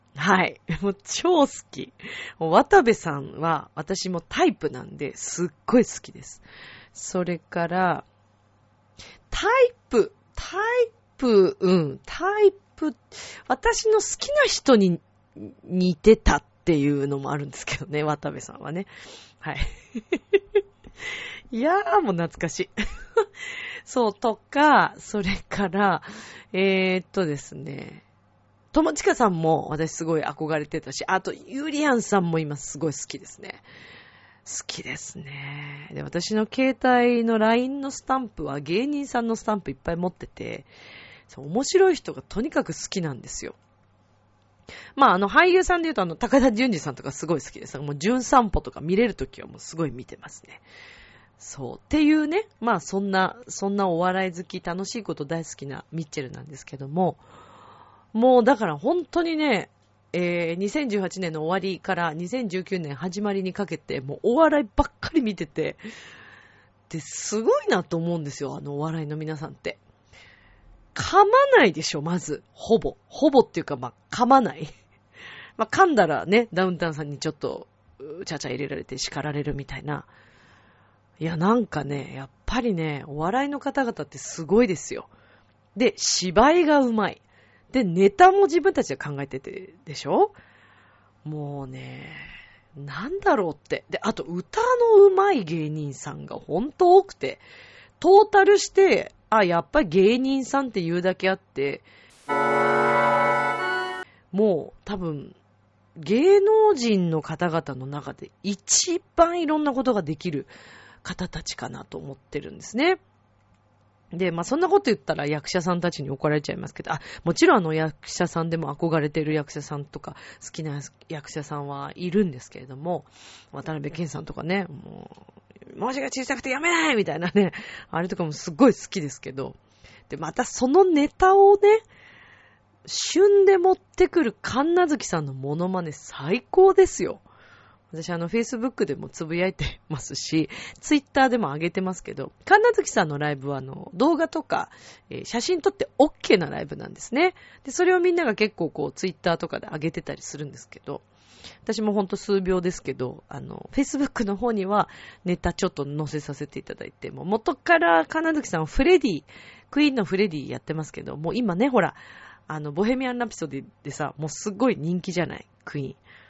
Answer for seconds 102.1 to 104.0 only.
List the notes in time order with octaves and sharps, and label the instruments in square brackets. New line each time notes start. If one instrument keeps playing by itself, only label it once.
[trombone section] A#2 C#3 [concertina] A4 F#5 B5
[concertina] F#4 F#6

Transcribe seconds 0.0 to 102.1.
はい。もう超好き。渡部さんは私もタイプなんで、すっごい好きです。それから、タイプ、タイプ、うん、タイプ、私の好きな人に似てたっていうのもあるんですけどね、渡部さんはね。はい。いやー、もう懐かしい。そう、とか、それから、えー、っとですね、友近さんも私すごい憧れてたし、あと、ユリアンさんも今すごい好きですね。好きですね。で、私の携帯の LINE のスタンプは芸人さんのスタンプいっぱい持ってて、面白い人がとにかく好きなんですよ。まあ、あの、俳優さんで言うと、あの、高田純次さんとかすごい好きです。もう、純散歩とか見れるときはもうすごい見てますね。そう。っていうね、まあそんな、そんなお笑い好き、楽しいこと大好きなミッチェルなんですけども、もうだから本当にね、えー、2018年の終わりから2019年始まりにかけて、もうお笑いばっかり見てて、で、すごいなと思うんですよ、あのお笑いの皆さんって。噛まないでしょ、まず。ほぼ。ほぼっていうか、まあ、噛まない。まあ、噛んだらね、ダウンタウンさんにちょっと、ちゃちゃ入れられて叱られるみたいな。いや、なんかね、やっぱりね、お笑いの方々ってすごいですよ。で、芝居がうまい。で、ネタも自分たちで考えててでしょ？もうね、なんだろうって。で、あと歌のうまい芸人さんがほんと多くて、トータルして、あ、やっぱり芸人さんって言うだけあって、